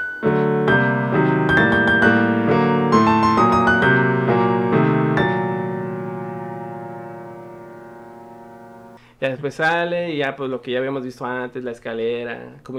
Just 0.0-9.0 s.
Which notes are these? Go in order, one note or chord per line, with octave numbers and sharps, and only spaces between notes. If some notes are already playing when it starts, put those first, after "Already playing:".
Already playing: F#6
D3 F#3 A3
C3 G3 A#3 G6
C3 D#3 F#3
G6
A2 G3 A#3 A6
G6
G6
A2 G3 A#3 F#6
D3 F#3 A#3
A2 A3 C6
A5
C6
A#2 F#3 A#3 D#6
D#6
F#6
C3 F#3 A#3 G6
A#2 F#3 A#3
C3 D#3 A3
A#2 F#3 A6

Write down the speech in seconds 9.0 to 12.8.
Ya después sale y ya pues lo que ya habíamos visto antes, la escalera, cómo